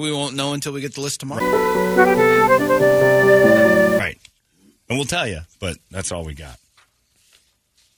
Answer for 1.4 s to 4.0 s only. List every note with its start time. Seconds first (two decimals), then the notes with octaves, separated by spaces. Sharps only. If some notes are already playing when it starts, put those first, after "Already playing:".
Already playing: F#3 B3 D4 B4
1.53 A4
1.75 F#3
1.95 B3 F#4
2.06 G4
2.16 C3 A4
2.38 G3
2.49 C5
2.58 D4 D5
2.68 C5
2.80 C3 D5
3.01 C3
3.23 G3
3.44 A2
3.65 F#3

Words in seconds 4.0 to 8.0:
Right. And we'll tell you, but that's all we got.